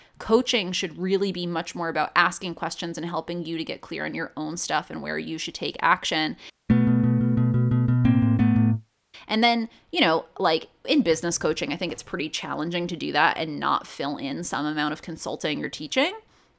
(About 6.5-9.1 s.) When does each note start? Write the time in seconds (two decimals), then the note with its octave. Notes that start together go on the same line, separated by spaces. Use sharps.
6.70 B2 A3 B3
6.87 B2
7.04 B2
7.21 B2
7.37 B2
7.54 B2
7.71 B2
7.88 B2
8.05 A2 A#3 C4
8.22 A2
8.39 A2 A3 B3
8.56 A2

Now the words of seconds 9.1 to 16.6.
And then, you know, like in business coaching, I think it's pretty challenging to do that and not fill in some amount of consulting or teaching.